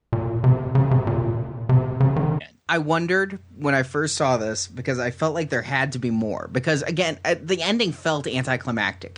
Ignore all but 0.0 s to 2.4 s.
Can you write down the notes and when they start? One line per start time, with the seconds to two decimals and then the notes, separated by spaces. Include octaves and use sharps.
0.13 A#2
0.44 C3
0.75 C#3
0.91 C3
1.07 A#2
1.69 C3
2.00 C#3
2.16 D#3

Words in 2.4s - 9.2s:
end. I wondered when I first saw this because I felt like there had to be more. Because again, uh, the ending felt anticlimactic.